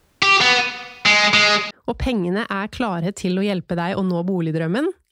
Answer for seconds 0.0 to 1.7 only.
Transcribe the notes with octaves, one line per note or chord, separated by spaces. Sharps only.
G4
B3
G#3
G#3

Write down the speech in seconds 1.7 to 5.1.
og pengene er klare til å hjelpe deg å nå boligdrømmen